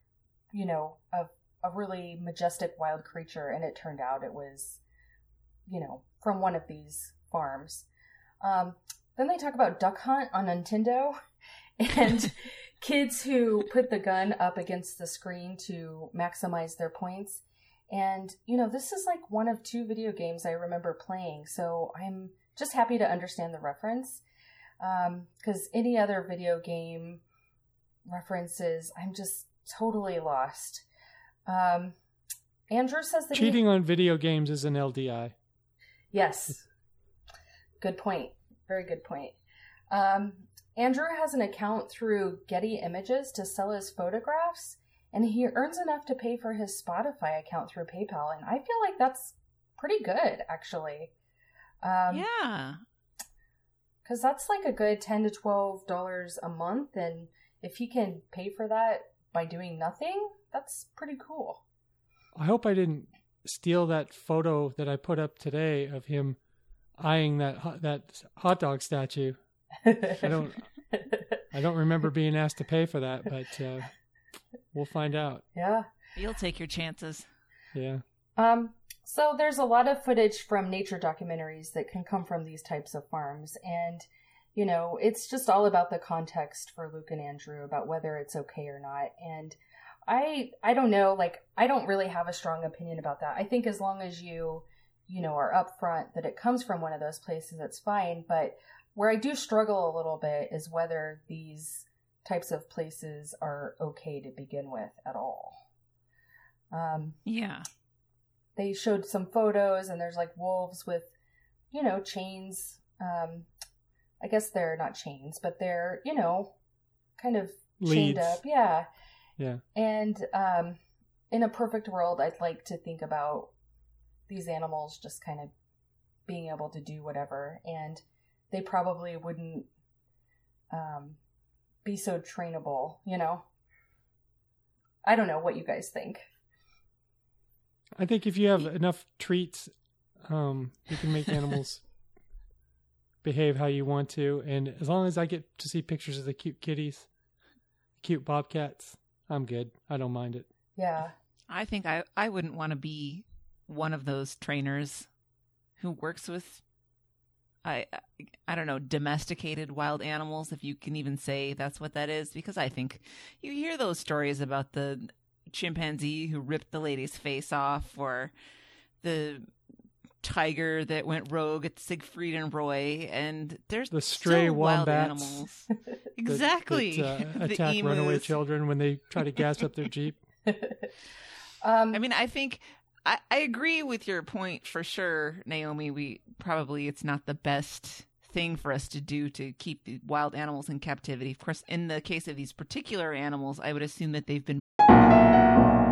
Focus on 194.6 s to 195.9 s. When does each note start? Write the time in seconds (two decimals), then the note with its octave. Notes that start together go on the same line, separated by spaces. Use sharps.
194.79 G#5
194.88 B1 A#2 F#5
195.10 E5
195.33 F#5
195.55 B1 A#2